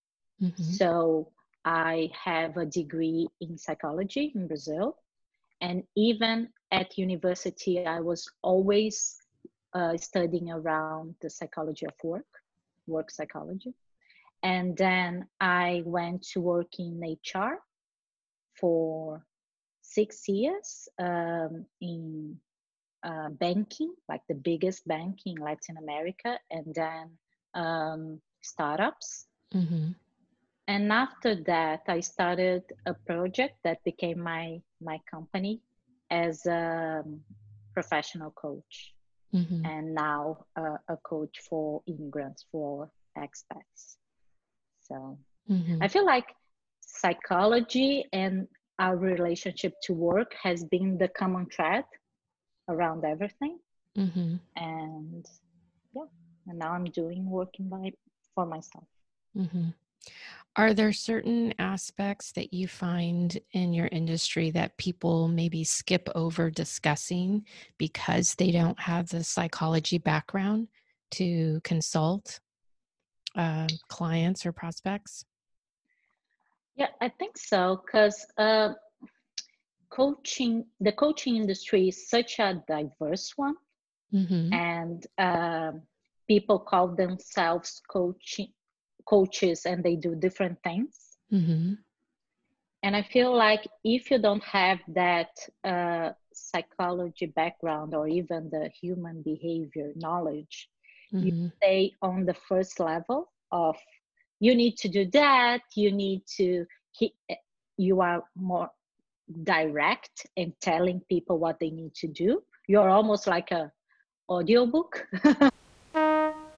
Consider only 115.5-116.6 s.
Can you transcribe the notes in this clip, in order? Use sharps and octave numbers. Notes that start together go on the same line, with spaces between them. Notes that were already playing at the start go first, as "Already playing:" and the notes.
D#4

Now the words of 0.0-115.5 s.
Mm-hmm. So I have a degree in psychology in Brazil. And even at university, I was always uh, studying around the psychology of work, work psychology. And then I went to work in HR for six years um, in uh, banking, like the biggest bank in Latin America, and then um, startups. Mm-hmm and after that i started a project that became my my company as a professional coach mm-hmm. and now uh, a coach for immigrants for expats so mm-hmm. i feel like psychology and our relationship to work has been the common thread around everything mm-hmm. and yeah and now i'm doing working by for myself mm-hmm. Are there certain aspects that you find in your industry that people maybe skip over discussing because they don't have the psychology background to consult uh, clients or prospects? Yeah, I think so because uh, coaching, the coaching industry is such a diverse one, mm-hmm. and uh, people call themselves coaching coaches and they do different things. Mm-hmm. And I feel like if you don't have that uh, psychology background or even the human behavior knowledge, mm-hmm. you stay on the first level of you need to do that, you need to, you are more direct in telling people what they need to do. You're almost like a audiobook.